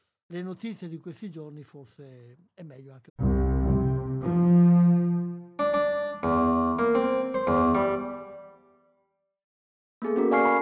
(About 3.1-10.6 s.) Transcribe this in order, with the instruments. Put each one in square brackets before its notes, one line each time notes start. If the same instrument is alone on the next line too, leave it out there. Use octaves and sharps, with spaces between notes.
[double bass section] C2
C3
F3
[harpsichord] D4
D4
E2
A#3
C4
C5
E2
G3
[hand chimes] A#3 B3 G#4 A4
C#4 F#4 A#4
D5 F5 G#5 C#6 F6 C7
G#5 B5 C#6